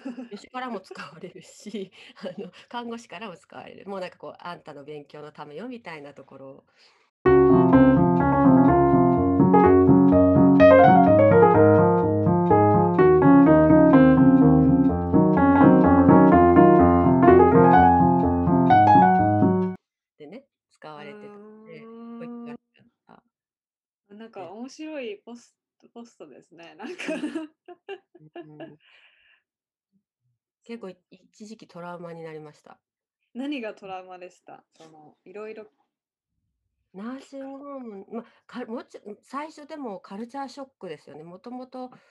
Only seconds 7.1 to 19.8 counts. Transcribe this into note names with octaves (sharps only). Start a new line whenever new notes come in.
C#2 F#4
C3 F3
C#2 C4
C3 F3
C#2 C#4
C#4
C3 F3 C4
C#4
C#2 F4
C3 F3
F#2
C#3 F#3
G#4
F#2 F#4
C#3 F#3
F#2 D#5
C#3 F#3
F#2 D#5
C5
F5
C#3 F#3 F#5
F5
G#2 D#5
C#5
F3 A#4
G#4
G#2 A#4
F3
G#2
F3
G#2 G#4
F3
D#2 F#4
C#3 F3 C#4
D#2 D#4
C#3 F3 D#4
D#2 C4
C#3 F3 C4
D#2
C#3 F3
F2
D#3 F#3
F2 C#4
C#4
D#3 F#3 C4
F2 C#4
C4
D#3 F#3 C#4
F2 F4
D#3 F#3 F4
F2
C3 F3
F4
F2 F#4
G#4
C3 F3 A#4
G#5
F2 F#5
G#5
C3 F3
F2
C3 F3
G#2 F#5
G#5
F#3
F#5
G#2
F#3